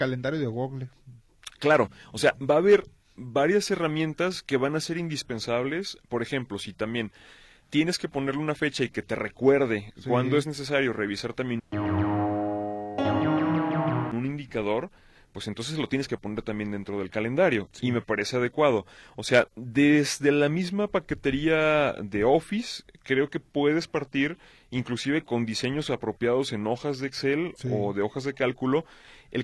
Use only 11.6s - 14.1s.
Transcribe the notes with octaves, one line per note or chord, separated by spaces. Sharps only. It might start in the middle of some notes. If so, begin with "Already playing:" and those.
G#2 D#4
F#2
G#2
C#4
G#2 D#4
D#3
E3
E3
D#3 E4
B2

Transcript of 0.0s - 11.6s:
calendario de Google. Claro, o sea, va a haber varias herramientas que van a ser indispensables. Por ejemplo, si también tienes que ponerle una fecha y que te recuerde cuando es necesario revisar también